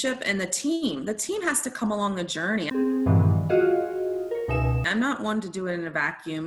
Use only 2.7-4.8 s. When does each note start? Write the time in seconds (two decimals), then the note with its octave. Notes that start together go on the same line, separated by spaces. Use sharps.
2.71 C4 G#4
3.06 G2 A#2 D#3 E3 F#3 G#3
3.49 F4 F#4 G#4 D#5 F5
4.31 A#4 C#5
4.48 C#2 B2 D#4 E5 G#5 E7